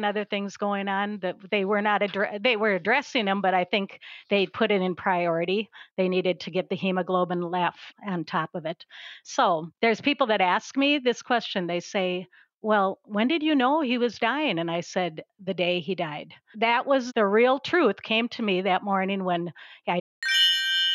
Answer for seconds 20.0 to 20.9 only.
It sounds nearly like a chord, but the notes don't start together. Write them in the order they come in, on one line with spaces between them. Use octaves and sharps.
A#6 G6 D7 G7 F#7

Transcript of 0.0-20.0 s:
other things going on that they were not, addre- they were addressing them, but I think they put it in priority. They needed to get the hemoglobin left on top of it. So there's people that ask me this question. They say, well, when did you know he was dying? And I said, the day he died. That was the real truth came to me that morning when I